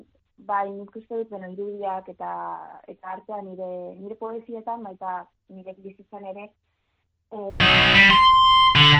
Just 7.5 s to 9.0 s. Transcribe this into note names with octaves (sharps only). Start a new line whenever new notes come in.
F#3 D#4
G3
C6
D3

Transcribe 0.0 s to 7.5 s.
ba, nik uste dut, bueno, irudiak eta, eta artea nire, nire poesietan, baita nire bizitzan ere, e,